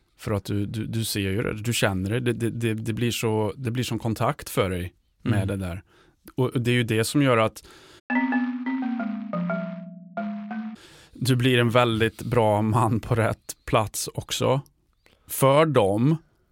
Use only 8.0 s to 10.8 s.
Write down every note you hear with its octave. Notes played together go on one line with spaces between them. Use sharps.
B3
C4
B3
C4
A#3
G#3
F3
G3
G#3
A3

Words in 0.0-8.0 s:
För att du, du, du ser ju det, du känner det, det, det, det, blir så, det blir som kontakt för dig med Mm. det där. Och det är ju det som gör att